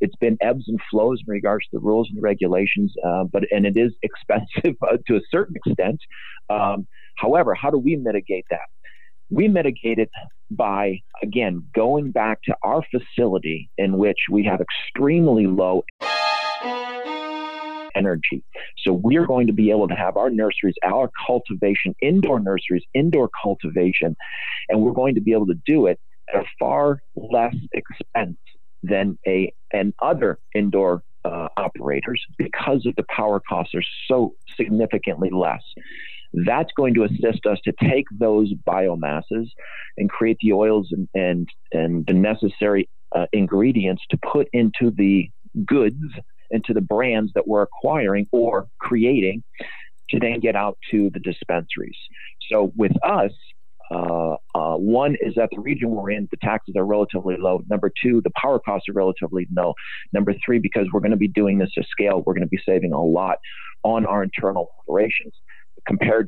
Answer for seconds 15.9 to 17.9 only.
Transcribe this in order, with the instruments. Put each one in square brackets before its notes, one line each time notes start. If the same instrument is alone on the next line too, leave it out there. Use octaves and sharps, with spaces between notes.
[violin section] D#5 F5 G#5 A5
B3
D#4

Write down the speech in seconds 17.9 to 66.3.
energy. So we're going to be able to have our nurseries, our cultivation, indoor nurseries, indoor cultivation, and we're going to be able to do it at a far less expense than a and other indoor uh, operators because of the power costs are so significantly less. That's going to assist us to take those biomasses and create the oils and and, and the necessary uh, ingredients to put into the goods, into the brands that we're acquiring or creating to then get out to the dispensaries. So with us, uh, uh, one is that the region we're in, the taxes are relatively low. Number two, the power costs are relatively low. Number three, because we're going to be doing this to scale, we're going to be saving a lot on our internal operations compared